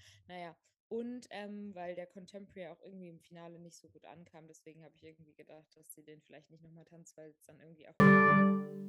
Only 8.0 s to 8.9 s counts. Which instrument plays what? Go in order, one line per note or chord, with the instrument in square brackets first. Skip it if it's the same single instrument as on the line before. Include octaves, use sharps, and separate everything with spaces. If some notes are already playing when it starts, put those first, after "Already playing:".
Already playing: [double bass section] D3 G3 [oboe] D5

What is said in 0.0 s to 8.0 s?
Naja, und ähm, weil der Contemporary auch irgendwie im Finale nicht so gut ankam, deswegen habe ich irgendwie gedacht, dass sie den vielleicht nicht nochmal tanzt, weil es dann irgendwie auch